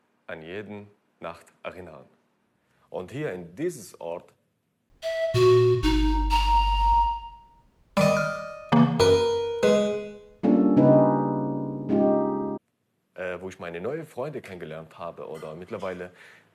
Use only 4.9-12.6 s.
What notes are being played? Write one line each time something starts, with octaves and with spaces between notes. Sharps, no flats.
E5
A#2 F#4
G1 D#4
A#5
D#3 G3 D5 D#5
F6
C#3 E3 A#3
F#2 A#4 B4
G#3 B4
G3 A#3 C#4 D4 F4 A4
C#3 A#3 C#4 D#4 G4 B4
G#3 C#4 D#4 F4 G4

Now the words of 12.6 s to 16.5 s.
äh, wo ich meine neuen Freunde kennengelernt habe oder mittlerweile